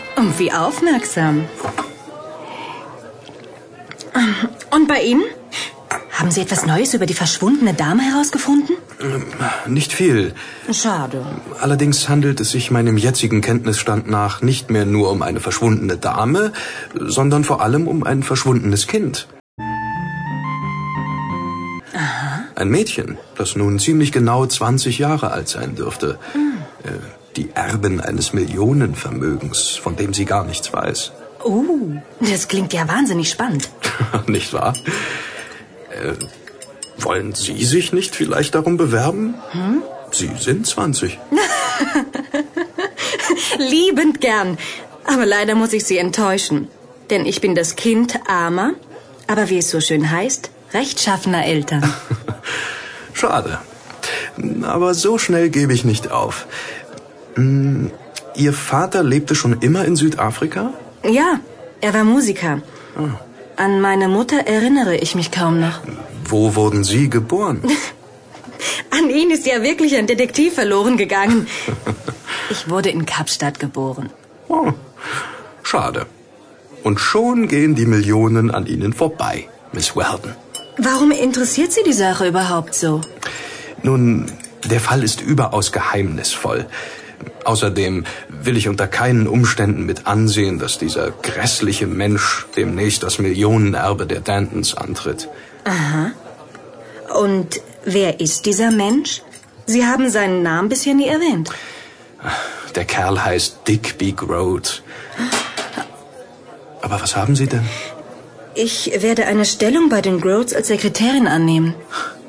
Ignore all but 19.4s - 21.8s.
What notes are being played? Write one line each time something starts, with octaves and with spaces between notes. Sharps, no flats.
C2 A#2 A3 D#4 A5
D#2 D3 F3
D3 G3 C4 A#5
C6
D#2 D3 G3 C6
D#2 D3 G3 C4 A#5
C6
A#5
G2 F3 C4 F4 C6